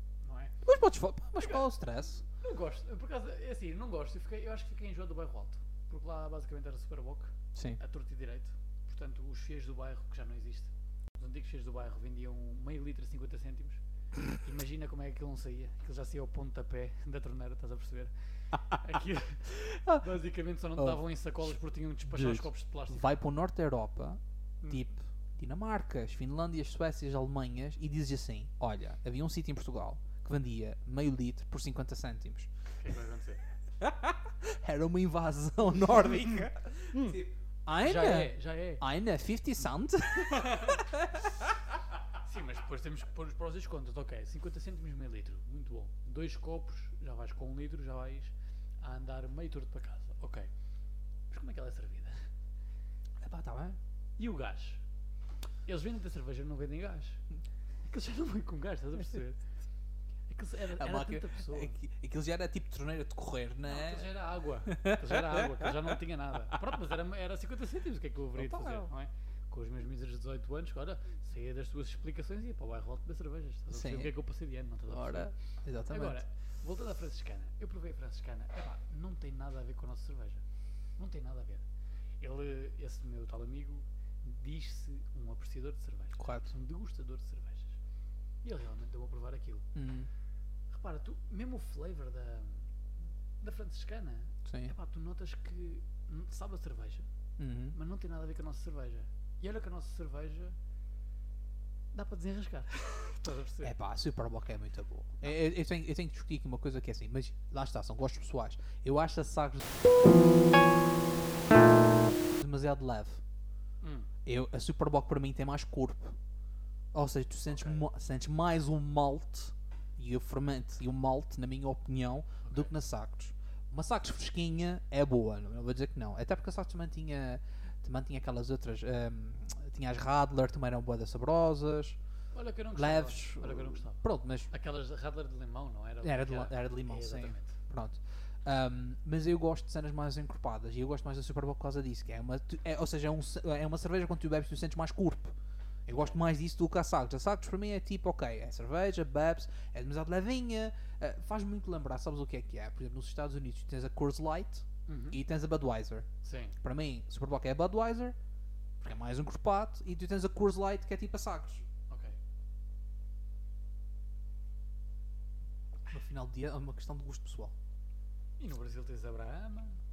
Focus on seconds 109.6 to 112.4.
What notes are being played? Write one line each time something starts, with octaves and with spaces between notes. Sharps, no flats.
B4
E3 F3 B3
C#5 G#5
A#2 A3 D#4 F4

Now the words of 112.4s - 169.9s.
demasiado leve. Hum, Eu, a Super Bowl para mim tem mais corpo. Ou seja, tu sentes, Ok. mo- sentes mais o malte e o fermento e o malte, na minha opinião, do Ok. que na Sagres. Uma Sagres fresquinha é boa, não, vou dizer que não. Até porque a Sagres também tinha, também tinha aquelas outras. hum, tinha as Radler, também eram boas saborosas, olha que eu não gostava. leves. Olha que eu não gostava. Pronto, mas Aquelas Radler de limão, não era? Era de, li- era de limão, É, sim. Pronto. Um, mas eu gosto de cenas mais encorpadas e eu gosto mais da Super Bowl por causa disso. Que é uma, é- ou seja, é, um é uma cerveja quando tu bebes tu sentes mais corpo. Eu gosto mais disso do que a Sagres. A Sagres para mim é tipo, ok, é cerveja, bebes, é demasiado levinha, eh, faz muito lembrar, sabes o que é que é? Por exemplo, nos Estados Unidos tu tens a Coors Light Uhum. e tens a Budweiser. Sim. Para mim, Super Bowl é a Budweiser, porque é mais encorpado, e tu tens a Coors Light que é tipo a Sagres. Ok. No final do dia é uma questão de gosto pessoal. E no Brasil tens a Brahma,